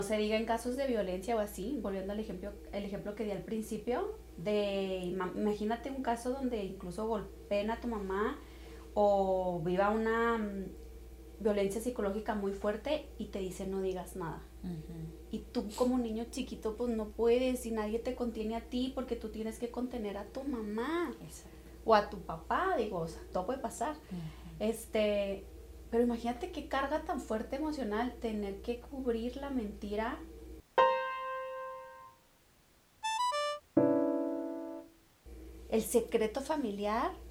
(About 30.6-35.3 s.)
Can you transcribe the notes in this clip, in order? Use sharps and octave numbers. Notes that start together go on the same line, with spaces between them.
C5 A#5 C6
A5
B5
D5
C#4 D4 E4 B4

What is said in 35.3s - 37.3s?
el secreto familiar,